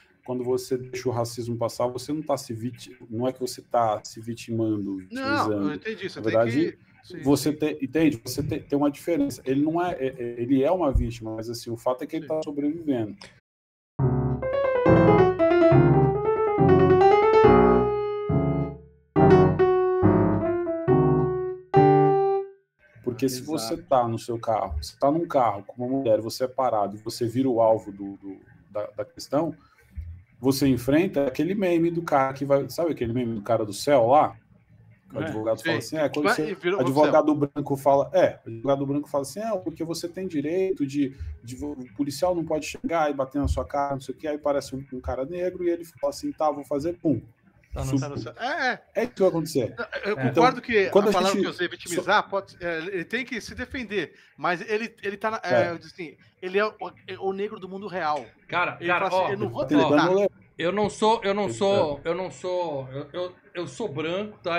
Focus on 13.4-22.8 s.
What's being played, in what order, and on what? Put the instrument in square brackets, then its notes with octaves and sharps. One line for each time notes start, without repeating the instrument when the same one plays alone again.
[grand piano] C#2 B2
C5
C#5
C5
B4
B1 A2 E3 C5
C5
G#4
F#4
E4
F4
E4
C#2 C3 D#3 F4
G4
G#4
A4
A4
G#4
F#1 F#2 C#3 E3 G4
F#4
F#4
F#4
G4
G#4
A4
A4
B1 B2 G#4
D2 C#3 F3
F#1 F#2 D#3 G4
F#4
F#4
A1 G#2 F3
E4
F4
E4
C#2 C3 D#3 F#4
D3 G4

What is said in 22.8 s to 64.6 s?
Porque se Exato. você está no seu carro, você está num carro com uma mulher, você é parado e você vira o alvo do, do- da, da questão, você enfrenta aquele meme do cara que vai. Sabe aquele meme do cara do céu lá? O É, advogado sim. fala assim: é, quando Vai você, vira o advogado branco fala, é, o advogado branco fala assim, é, porque você tem direito de, de o policial não pode chegar e bater na sua cara, não sei o que, aí parece um, um cara negro e ele fala assim, tá, vou fazer, pum. Tá no Tá no céu. É, é. É isso que vai acontecer. Eu É. concordo que quando a a palavra gente- que eu usei, vitimizar, pode, é, ele tem que se defender, mas ele, ele tá, na- É. é, assim, ele é o, é o negro do mundo real. Cara, Ele cara, fala assim, ó, eu não vou. Tentando levar. Eu não sou, eu não sou, eu não sou, eu, eu, eu sou branco, tá?